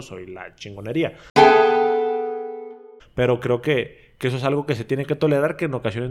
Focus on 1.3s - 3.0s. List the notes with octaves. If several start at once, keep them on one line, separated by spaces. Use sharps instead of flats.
B3 G#4 A4 G5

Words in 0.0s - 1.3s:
soy la chingonería.